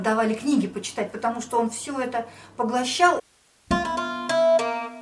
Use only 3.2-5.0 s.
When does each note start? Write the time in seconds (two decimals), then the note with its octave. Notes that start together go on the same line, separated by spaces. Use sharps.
3.71 B3 F4
3.85 E4
3.97 F4
4.29 E4
4.59 A#3